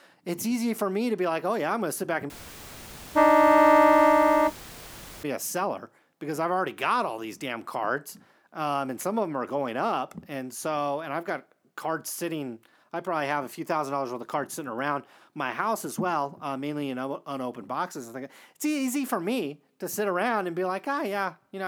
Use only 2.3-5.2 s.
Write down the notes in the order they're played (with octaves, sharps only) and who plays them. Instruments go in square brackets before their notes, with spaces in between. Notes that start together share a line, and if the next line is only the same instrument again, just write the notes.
[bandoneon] D4 D#4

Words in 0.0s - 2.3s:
it's easy for me to be like, oh yeah, I'm going to sit back and